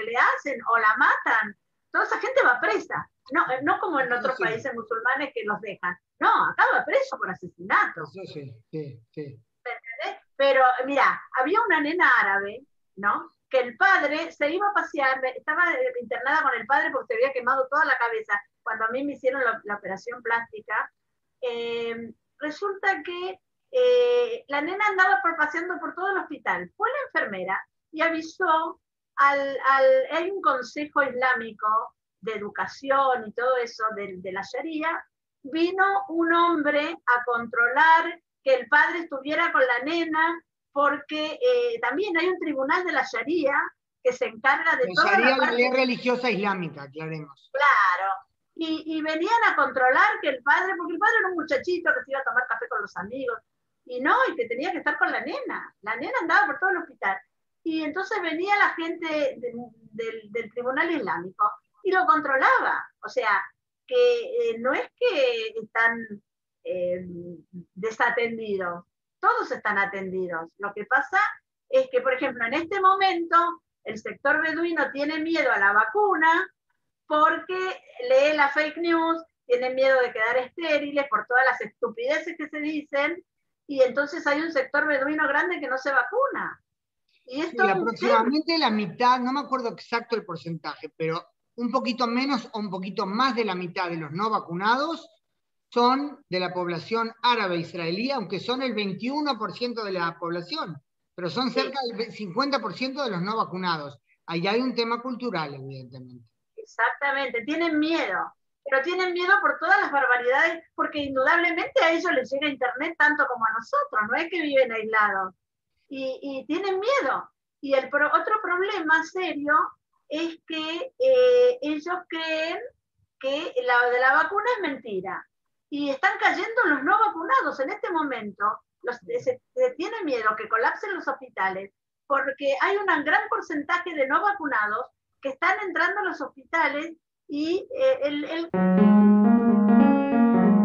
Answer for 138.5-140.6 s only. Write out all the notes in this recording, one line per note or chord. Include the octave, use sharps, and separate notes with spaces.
F#3
G#3
G#3
A#3
A#3
G#3
A#3
C#4
A#3
F#3
G#3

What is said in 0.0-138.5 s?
le hacen o la matan. Toda esa gente va presa. No, eh, no como en otros países musulmanes que los dejan. No, acá va preso por asesinato. Sí, sí, sí. sí. Pero mira, había una nena árabe, ¿no? Que el padre se iba a pasear, estaba internada con el padre porque se había quemado toda la cabeza cuando a mí me hicieron la, operación plástica, eh, resulta que eh, la nena andaba paseando por todo el hospital. Fue la enfermera y avisó al, hay un consejo islámico de educación y todo eso de, de la Sharia, vino un hombre a controlar que el padre estuviera con la nena, porque eh, también hay un tribunal de la Sharia que se encarga de la Sharia, la ley religiosa islámica, aclaremos. Claro, y, venían a controlar que el padre, porque el padre era un muchachito que se iba a tomar café con los amigos, y no, y que tenía que estar con la nena. La nena andaba por todo el hospital. Y entonces venía la gente del, Tribunal Islámico y lo controlaba. O sea, que eh, no es que están eh, desatendidos, todos están atendidos. Lo que pasa es que, por ejemplo, en este momento el sector beduino tiene miedo a la vacuna porque lee la fake news, tienen miedo de quedar estériles por todas las estupideces que se dicen, y entonces hay un sector beduino grande que no se vacuna. Y esto aproximadamente la mitad, no me acuerdo exacto el porcentaje, pero un poquito menos o un poquito más de la mitad de los no vacunados son de la población árabe israelí, aunque son el 21% de la población, pero son cerca del 50% de los no vacunados. Ahí hay un tema cultural, evidentemente. Exactamente, tienen miedo, pero tienen miedo por todas las barbaridades, porque indudablemente a ellos les llega Internet tanto como a nosotros, no es que viven aislados, y, tienen miedo. Y el otro problema serio es que eh, ellos creen que la de la vacuna es mentira. Y están cayendo los no vacunados en este momento. Los, se, se, tiene miedo que colapsen los hospitales porque hay un gran porcentaje de no vacunados que están entrando a los hospitales y eh, el, el,